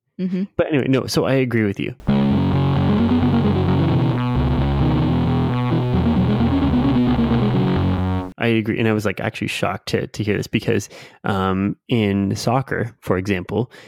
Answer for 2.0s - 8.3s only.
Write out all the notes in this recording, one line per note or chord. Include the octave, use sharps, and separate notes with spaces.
C#3 G#3
F#2
C#3
F#2
G#3
F#2 A#3
B3
C#3 B3
A#3
F#2 G#3
F#3
C#3 F#3
E3
B2
B2
C#2
C#2
B2 D#3
E2
B2
B2
B2 E3
E2 F#3
A#3
B2 F#3
G#3
E2 A#3
C#4
C#2 C#4
B3
B2 C#4
B3
C#2 B3
A#3
B2 A#3
G#3
C#3 F#3
F#2
F#2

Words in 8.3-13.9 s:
I agree, and I was like actually shocked to to hear this because um, in soccer, for example,